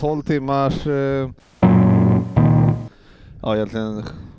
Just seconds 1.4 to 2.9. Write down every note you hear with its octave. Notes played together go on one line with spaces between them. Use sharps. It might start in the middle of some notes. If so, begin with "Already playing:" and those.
D1 F#2 A#2 F#3
C#2 A#2 D#3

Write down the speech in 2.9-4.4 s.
ja egentligen